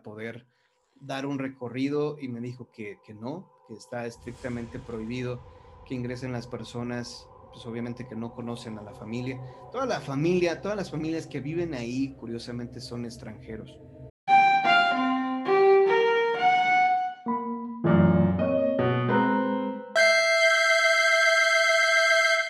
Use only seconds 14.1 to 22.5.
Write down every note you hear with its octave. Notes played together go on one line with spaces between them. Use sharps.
G5
F5
C4
G4
A#4
F#5
A#3 B5
F#2 A#2 E3 A3 D5
A#3 C4 C#5 D#5
B2
G#3 C4 B4 A#5
E5 G6 C7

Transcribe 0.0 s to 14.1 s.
poder dar un recorrido? Y me dijo que, que no, que está estrictamente prohibido que ingresen las personas pues obviamente que no conocen a la familia. Toda la familia, todas las familias que viven ahí, curiosamente, son extranjeros,